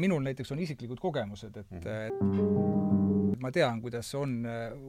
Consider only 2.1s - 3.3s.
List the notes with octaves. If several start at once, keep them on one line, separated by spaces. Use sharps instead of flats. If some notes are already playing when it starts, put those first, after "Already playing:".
Already playing: G4
G2
G#3
D#3
G2
G2
G#3